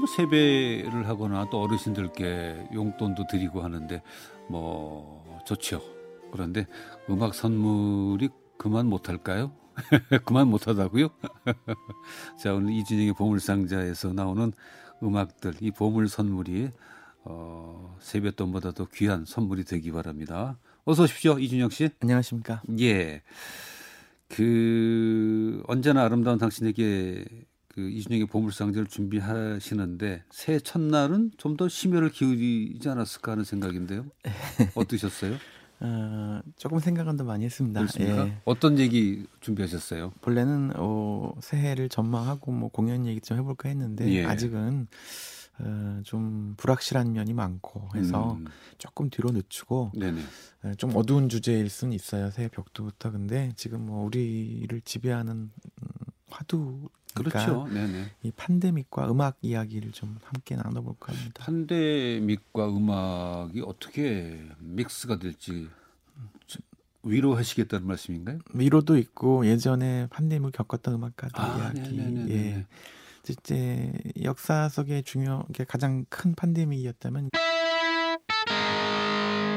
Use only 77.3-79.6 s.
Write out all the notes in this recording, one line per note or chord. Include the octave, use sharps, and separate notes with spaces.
E4 E5
A4
G#3 A#4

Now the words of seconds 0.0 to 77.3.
뭐 세배를 하거나 또 어르신들께 용돈도 드리고 하는데 뭐 좋죠. 그런데 음악 선물이 그만 못할까요? 그만 못하다고요? 자 오늘 이준영의 보물상자에서 나오는 음악들 이 보물 선물이 어, 세뱃돈보다도 귀한 선물이 되기 바랍니다. 어서 오십시오 이준영 씨. 안녕하십니까? 예. 그 언제나 아름다운 당신에게 그 이준영의 보물상자를 준비하시는데 새해 첫날은 좀더 심혈을 기울이지 않았을까 하는 생각인데요. 어떠셨어요? 어, 조금 생각은 더 많이 했습니다. 그렇습니까? 예. 어떤 얘기 준비하셨어요? 본래는 어, 새해를 전망하고 뭐 공연 얘기 좀 해볼까 했는데 예. 아직은 어, 좀 불확실한 면이 많고 해서 음. 조금 뒤로 늦추고 네네. 어, 좀 어두운 주제일 수는 있어요 새해 벽두부터 근데 지금 뭐 우리를 지배하는 음, 화두 그렇죠. 네네. 이 팬데믹과 음악 이야기를 좀 함께 나눠볼까 합니다. 팬데믹과 음악이 어떻게 믹스가 될지 위로하시겠다는 말씀인가요? 위로도 있고 예전에 팬데믹 겪었던 음악가들 아, 이야기. 네네네네. 예. 이제 역사 속에 중요 가장 큰 팬데믹이었다면